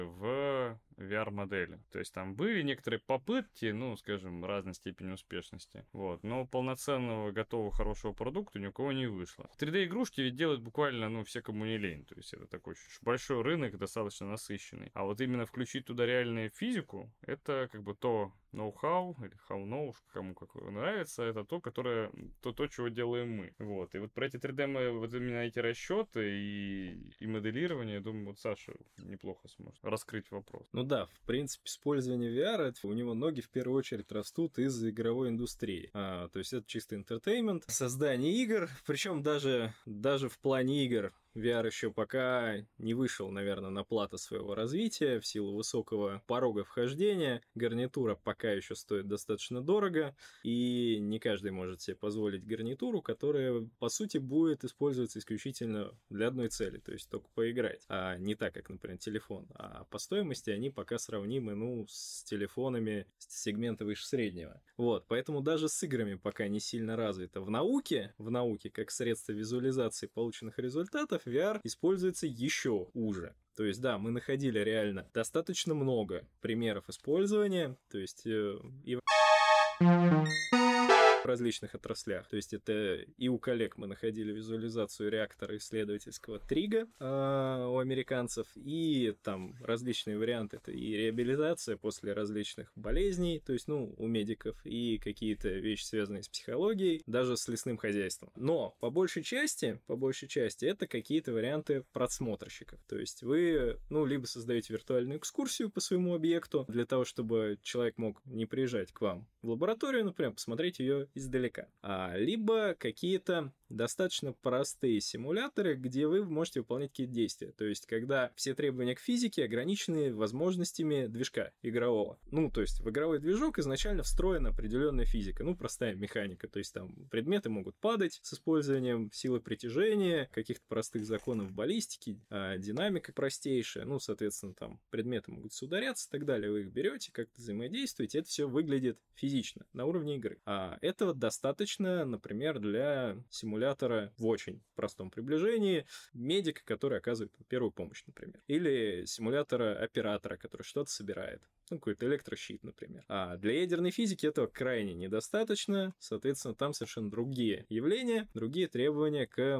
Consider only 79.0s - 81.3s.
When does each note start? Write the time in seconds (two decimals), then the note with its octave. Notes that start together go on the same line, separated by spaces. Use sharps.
79.07 D#5 G#5 A5 C#6
79.81 F3
80.11 D#3
80.26 A#6 C7
80.52 B3 A#5 D#6 C#7
80.89 G4 A4 B4 E5 F5 G#5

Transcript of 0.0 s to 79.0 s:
в VR-модели. То есть там были некоторые попытки, ну, скажем, разной степени успешности, вот, но полноценного готового хорошего продукта ни у кого не вышло. 3D-игрушки ведь делают буквально, ну, все, кому не лень, то есть это такой большой рынок, достаточно насыщенный. А вот именно включить туда реальную физику, это как бы то ноу-хау или how-know, кому как нравится, это то, которое, то, то, чего делаем мы. Вот. И вот про эти 3D, вот именно эти расчеты и, и моделирование, я думаю, вот Саша неплохо сможет раскрыть вопрос. Ну да, в принципе, использование VR, у него ноги в первую очередь растут из игровой индустрии. А, то есть это чисто интертеймент, создание игр, причем даже, даже в плане игр VR еще пока не вышел, наверное, на плата своего развития в силу высокого порога вхождения. Гарнитура пока еще стоит достаточно дорого, и не каждый может себе позволить гарнитуру, которая, по сути, будет использоваться исключительно для одной цели, то есть только поиграть, а не так, как, например, телефон. А по стоимости они пока сравнимы, ну, с телефонами сегмента выше среднего. Вот, поэтому даже с играми пока не сильно развито. В науке, в науке, как средство визуализации полученных результатов, VR используется еще уже. То есть, да, мы находили реально достаточно много примеров использования, то есть э, и в